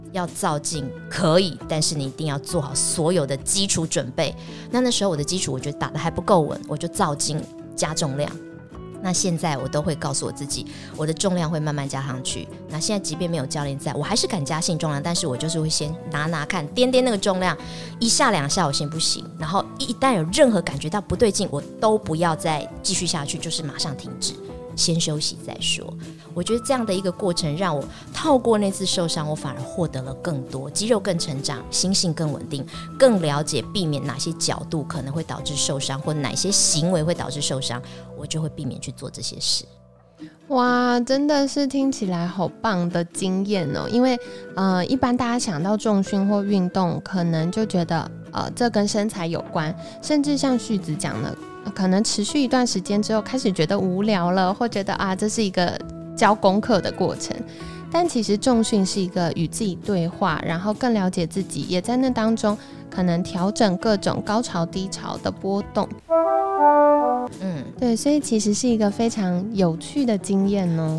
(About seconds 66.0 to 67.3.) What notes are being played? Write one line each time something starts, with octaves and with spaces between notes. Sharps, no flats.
E4
G4
D4
B3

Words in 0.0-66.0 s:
要造劲可以，但是你一定要做好所有的基础准备。那那时候我的基础我觉得打的还不够稳，我就造劲加重量。那现在我都会告诉我自己，我的重量会慢慢加上去。那现在即便没有教练在，我还是敢加性重量，但是我就是会先拿拿看，掂掂那个重量，一下两下我先不行，然后一旦有任何感觉到不对劲，我都不要再继续下去，就是马上停止。先休息再说。我觉得这样的一个过程，让我透过那次受伤，我反而获得了更多肌肉更成长，心性更稳定，更了解避免哪些角度可能会导致受伤，或哪些行为会导致受伤，我就会避免去做这些事。哇，真的是听起来好棒的经验哦！因为呃，一般大家想到重训或运动，可能就觉得呃，这跟身材有关，甚至像旭子讲的。可能持续一段时间之后，开始觉得无聊了，或觉得啊，这是一个教功课的过程。但其实重训是一个与自己对话，然后更了解自己，也在那当中可能调整各种高潮低潮的波动。